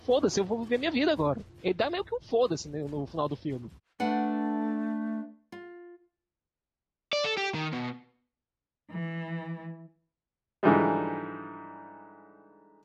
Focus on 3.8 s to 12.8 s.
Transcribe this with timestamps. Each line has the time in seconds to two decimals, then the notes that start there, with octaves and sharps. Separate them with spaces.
4.00 A3 D4 B4 F#5
5.52 F4
7.13 D5
7.24 A4
7.37 G4
7.54 D#3
7.73 B2
8.90 E3
10.63 G#2 D3 E3 F3 G3 G#3